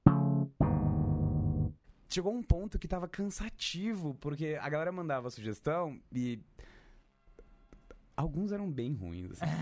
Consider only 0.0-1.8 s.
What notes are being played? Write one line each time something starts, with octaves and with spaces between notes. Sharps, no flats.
C#3 F3 A3
G1 D#2 G#2 B2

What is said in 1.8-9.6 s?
chegou um ponto que tava cansativo, porque a galera mandava sugestão e. Alguns eram bem ruins, assim.